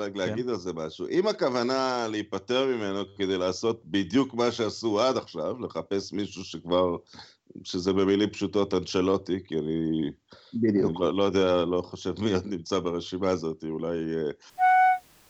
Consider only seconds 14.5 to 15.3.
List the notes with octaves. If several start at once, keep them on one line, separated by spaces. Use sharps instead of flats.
F#5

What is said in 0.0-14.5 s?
להגיד על זה משהו. אם הכוונה להיפטר ממנו כדי לעשות בדיוק מה שעשו עד עכשיו, לחפש מישהו שכבר, שזה במילים פשוטות אנצ'לוטי, כי אני... בדיוק. לא, לא יודע, לא חושב מי עוד נמצא ברשימה הזאת, אולי... אה,